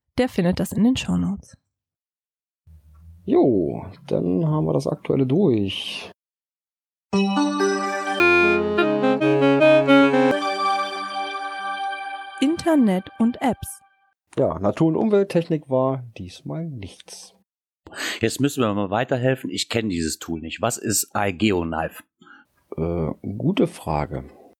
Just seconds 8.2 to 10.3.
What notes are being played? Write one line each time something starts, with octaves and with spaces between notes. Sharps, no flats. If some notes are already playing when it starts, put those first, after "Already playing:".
Already playing: F2 F4
G#3
F4
C#3 D#4
C4
C#3 D#4
C#4
C#3 D#4
C#4
C#3
C4